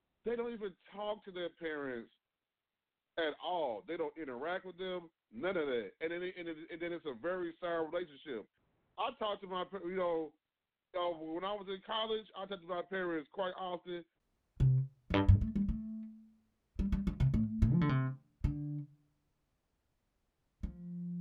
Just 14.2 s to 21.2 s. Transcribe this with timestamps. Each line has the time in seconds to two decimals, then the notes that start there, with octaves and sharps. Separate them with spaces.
14.60 C3
15.10 F2
15.14 G2
15.28 G2
15.41 A3
15.56 G3
15.69 A3
16.79 G3
16.92 G3
17.07 F3
17.20 C3
17.34 A2
17.62 A2
17.73 F3
17.81 D3
17.89 C3
18.44 D3
20.63 F3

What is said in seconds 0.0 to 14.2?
they don't even talk to their parents at all. They don't interact with them. None of that. And then and then it's a very sour relationship. I talk to my you know uh, when I was in college, I talked to my parents quite often,